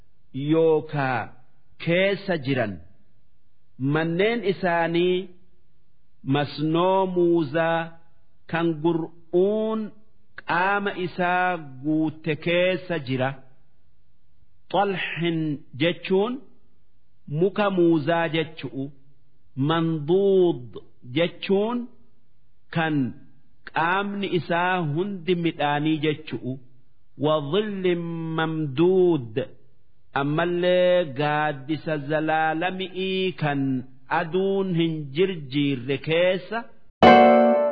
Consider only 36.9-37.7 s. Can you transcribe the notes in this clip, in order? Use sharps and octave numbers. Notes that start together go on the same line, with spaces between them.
A#3 D4 F#4 A4 C5 E5